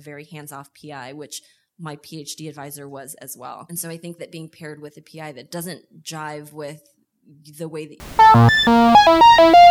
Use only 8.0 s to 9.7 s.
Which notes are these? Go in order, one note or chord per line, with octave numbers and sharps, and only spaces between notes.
A4
A#2
A6
A#3
G#5
E4
A#5
E4
F5